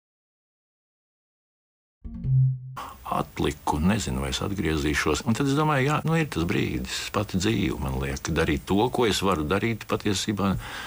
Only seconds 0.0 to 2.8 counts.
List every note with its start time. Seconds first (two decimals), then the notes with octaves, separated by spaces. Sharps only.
2.05 A#3
2.14 F3
2.24 C3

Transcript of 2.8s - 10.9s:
atliku, nezinu, vai es atgriezīšos. Un tad es domāju, jā, nu ir tas brīdis, pati dzīve man liek darīt to, ko es varu darīt patiesībā.